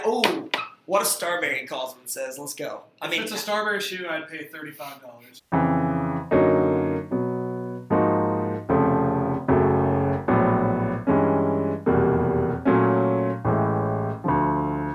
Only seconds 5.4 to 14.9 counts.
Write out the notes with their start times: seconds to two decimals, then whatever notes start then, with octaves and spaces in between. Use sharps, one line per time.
5.52 F2 C#3 E3
6.31 F#2 D3 F#3 A#3 D#4
7.11 B2 F#3 B3
7.90 G#2 F3 A#3 D#4 F#4
8.69 F1 F2 C#3 F3 A3
9.48 F#1 F#2 C#3 F#3 A3
10.28 A#1 A2 F#3 B3
11.07 G2 E3 G#3 C#4
11.86 F1 E2 B2 G3 A#3
12.65 A#2 F#3 A3 C#4
13.45 A1 A2 E3 G#3
14.24 D2 D3 F3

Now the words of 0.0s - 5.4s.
Oh, what a Starbury and says, "Let's go." I if mean, it's a Starbury shoe, I'd pay thirty five dollars.